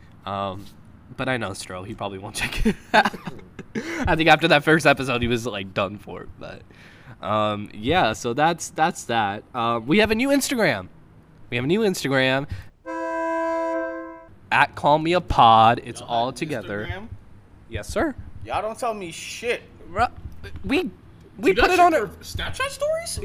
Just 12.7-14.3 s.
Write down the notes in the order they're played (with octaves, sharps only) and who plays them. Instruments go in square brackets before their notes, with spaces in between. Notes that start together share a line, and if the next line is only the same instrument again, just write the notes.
[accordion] E4 C5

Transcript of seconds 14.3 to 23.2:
at Call Me a Pod. It's all together. Instagram? Yes, sir. Y'all don't tell me shit. Ru- We we put it on our Snapchat stories.